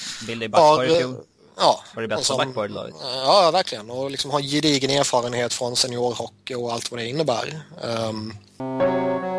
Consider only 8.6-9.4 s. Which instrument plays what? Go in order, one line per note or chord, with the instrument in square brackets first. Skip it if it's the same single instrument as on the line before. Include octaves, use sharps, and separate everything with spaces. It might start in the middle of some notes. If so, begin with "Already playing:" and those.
Already playing: [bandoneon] C3
[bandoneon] F#3 [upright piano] C#5
[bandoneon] F#3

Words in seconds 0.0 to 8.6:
Billy i fjol. Ja, Var det bästa som- backboard laget? Ja, verkligen. Och liksom har gedigen erfarenhet från seniorhockey och allt vad det innebär. Ehm,